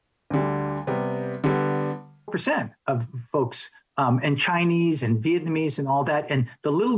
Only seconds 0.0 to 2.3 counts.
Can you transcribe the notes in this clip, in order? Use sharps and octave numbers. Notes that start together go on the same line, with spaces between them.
D2 D3 G3
C3 G3 B3
D3 G3 B3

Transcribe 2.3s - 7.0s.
percent of folks um, and Chinese and Vietnamese and all that. And the little